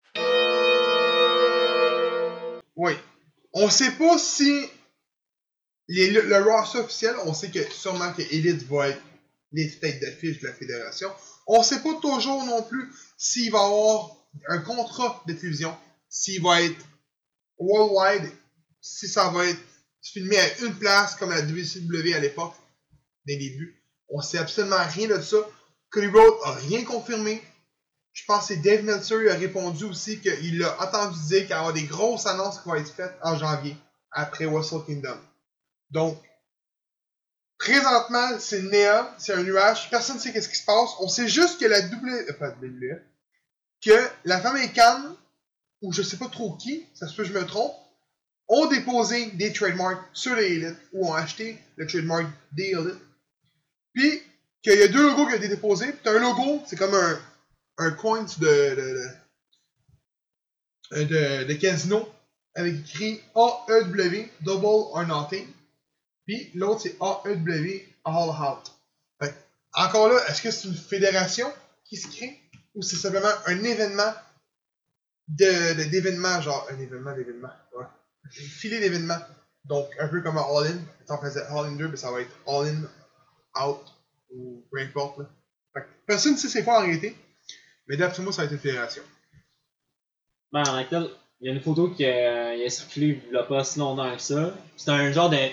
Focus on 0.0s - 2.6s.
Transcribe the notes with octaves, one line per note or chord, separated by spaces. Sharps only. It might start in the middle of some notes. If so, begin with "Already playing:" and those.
F3 A3 A#3 B4 D#5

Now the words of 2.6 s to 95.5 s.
Oui. On sait pas si le, le roster officiel, on sait que sûrement que Elite va être les têtes d'affiche de la fédération. On sait pas toujours non plus s'il va avoir un contrat de télévision, s'il va être worldwide, si ça va être filmé à une place comme la WCW à l'époque, des débuts. On sait absolument rien de ça. Cody Rhodes a rien confirmé. Je pense que Dave Meltzer a répondu aussi qu'il a entendu dire qu'il y aura des grosses annonces qui vont être faites en janvier, après Wrestle Kingdom. Donc, présentement, c'est néant, c'est un nuage, personne ne sait qu'est-ce qui se passe. On sait juste que la euh, pas que la famille Khan, ou je sais pas trop qui, ça se peut que je me trompe, ont déposé des trademarks sur les Élites, ou ont acheté le trademark des Élites. Puis, qu'il y a deux logos qui ont été déposés, puis un logo, c'est comme un, coin de, de, de casino avec écrit AEW Double or Nothing. Puis l'autre c'est AEW All Out. Fait encore là, est-ce que c'est une fédération qui se crée ou c'est simplement un événement de d'événements, genre un événement d'événements. Un filet d'événements. Donc un peu comme un All In. Si on faisait All In 2, ben, ça va être All In Out ou peu importe. Là. Personne ne sait c'est quoi en réalité. Mais d'après moi, ça va être une fédération. Ben, il y a une photo qui a, il circulé il y a pas si longtemps que ça. C'est un genre de